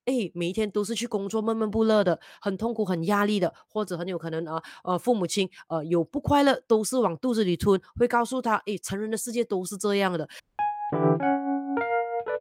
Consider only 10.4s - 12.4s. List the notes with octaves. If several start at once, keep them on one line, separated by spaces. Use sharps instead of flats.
G#5
D3 E3 E4 G4
C#4 F#5
A#4 F5
A4 B4 D5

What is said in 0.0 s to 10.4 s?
哎，每一天都是去工作，闷闷不乐的，很痛苦、很压力的，或者很有可能啊，呃，父母亲呃有不快乐，都是往肚子里吞，会告诉他，哎，成人的世界都是这样的。